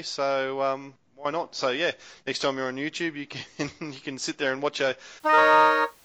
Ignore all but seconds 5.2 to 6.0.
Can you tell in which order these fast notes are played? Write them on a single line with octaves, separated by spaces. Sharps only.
D#4 D#5 A#4 C#5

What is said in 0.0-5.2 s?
So um, why not? So yeah, next time you're on YouTube, you can you can sit there and watch a